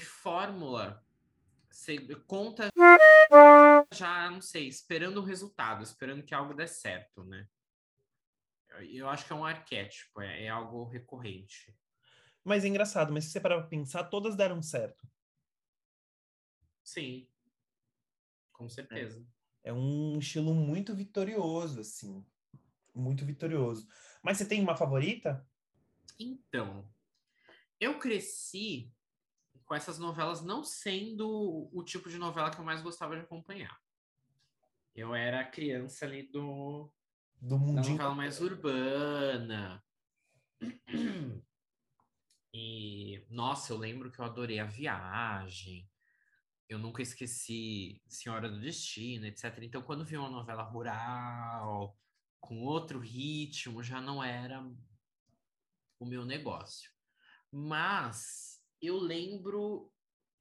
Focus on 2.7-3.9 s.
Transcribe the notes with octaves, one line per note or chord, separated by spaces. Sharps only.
F4
D#5
D4